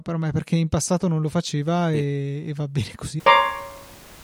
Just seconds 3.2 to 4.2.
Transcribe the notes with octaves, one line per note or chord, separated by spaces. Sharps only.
C#5 A#5 C6 D6